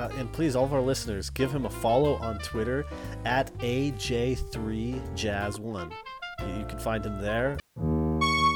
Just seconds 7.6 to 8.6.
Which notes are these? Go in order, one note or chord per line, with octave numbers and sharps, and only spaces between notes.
D#2
C#6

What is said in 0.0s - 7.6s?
Uh, and please, all of our listeners, give him a follow on Twitter at AJ3Jazz1. you, can find him there.